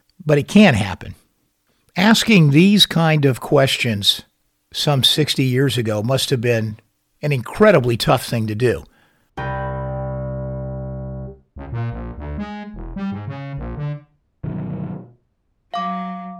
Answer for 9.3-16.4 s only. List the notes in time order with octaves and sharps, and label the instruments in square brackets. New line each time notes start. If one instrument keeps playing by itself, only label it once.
[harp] C2 G5 B5 A#6 D#7
[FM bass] C#2
A#2
A#1
D2
G#3
E1
G3
G#2
C#3
A#1
D3
[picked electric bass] G1 B2 D#3 F#3
[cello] F#3 [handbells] F5 D6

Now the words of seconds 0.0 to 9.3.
but it can happen. Asking these kind of questions some 60 years ago must have been an incredibly tough thing to do.